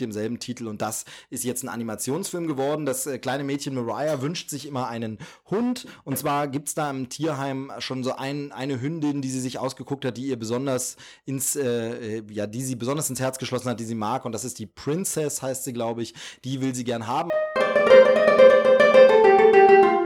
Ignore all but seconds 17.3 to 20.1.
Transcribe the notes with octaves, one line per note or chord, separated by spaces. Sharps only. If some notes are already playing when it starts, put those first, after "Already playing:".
Already playing: D#5
C5
D5
D5
A#4
C5
D5
D#5
D5
C5
D5
C5
D5
C5
A4
G4
A4
G4
G4
F4